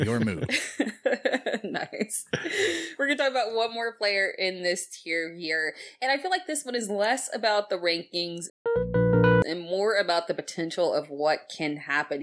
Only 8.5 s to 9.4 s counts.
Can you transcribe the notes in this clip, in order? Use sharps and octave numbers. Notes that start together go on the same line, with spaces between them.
A#4
A#1 B4
A#1 B4
A#1 A#4
B4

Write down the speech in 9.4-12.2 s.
and more about the potential of what can happen